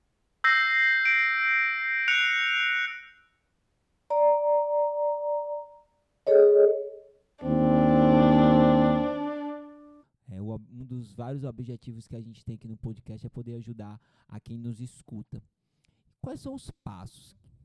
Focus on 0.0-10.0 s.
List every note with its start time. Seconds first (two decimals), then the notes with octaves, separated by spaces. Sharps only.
0.44 E6 G6 A#6 C7
1.05 D7
2.08 F#6 C#7 F7
4.10 D5 A#5
6.27 G#4 A4 C#5 D#5
7.44 D#2 C4 D4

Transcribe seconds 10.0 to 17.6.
É, um dos vários objetivos que a gente tem aqui no podcast é poder ajudar a quem nos escuta. Quais são os passos